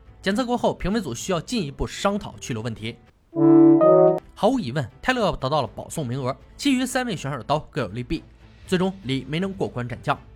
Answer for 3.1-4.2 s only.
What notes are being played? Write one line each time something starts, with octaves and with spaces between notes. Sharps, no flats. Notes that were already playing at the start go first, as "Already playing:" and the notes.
D3 E4
E3 F#3 D#5